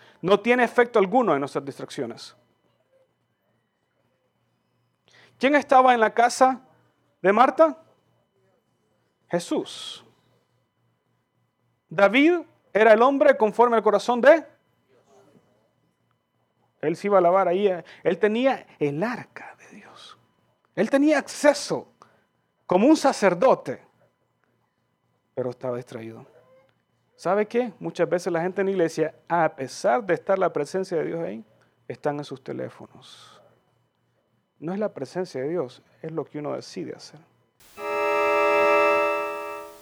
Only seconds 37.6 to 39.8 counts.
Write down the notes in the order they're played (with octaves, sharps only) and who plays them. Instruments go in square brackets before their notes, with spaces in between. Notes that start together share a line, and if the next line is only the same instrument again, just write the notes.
[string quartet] E4 G#4 D5 A#5 D6 E6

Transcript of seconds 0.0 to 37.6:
no tiene efecto alguno en nuestras distracciones. ¿Quién estaba en la casa de Marta? Jesús. David era el hombre conforme al corazón de Él se iba a lavar ahí. Él tenía el arca de Dios. Él tenía acceso como un sacerdote, pero estaba distraído. ¿Sabe qué? Muchas veces la gente en la iglesia, a pesar de estar la presencia de Dios ahí, están en sus teléfonos. No es la presencia de Dios, es lo que uno decide hacer.